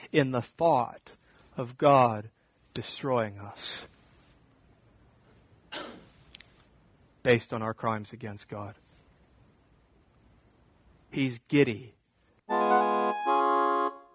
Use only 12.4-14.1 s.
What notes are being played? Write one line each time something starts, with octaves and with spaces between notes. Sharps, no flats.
G#3 B3 F4 A5
G#5
F#5
G#5
C#4 F4 G#4